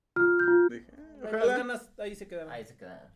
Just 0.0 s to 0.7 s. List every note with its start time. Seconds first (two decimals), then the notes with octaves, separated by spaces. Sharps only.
0.16 F4 F6
0.39 G6
0.48 F4